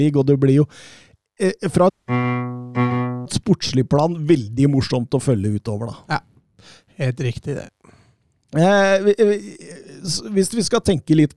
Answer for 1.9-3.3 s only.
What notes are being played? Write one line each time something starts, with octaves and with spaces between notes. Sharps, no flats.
B2
B2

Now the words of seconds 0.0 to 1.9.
League, og det blir jo fra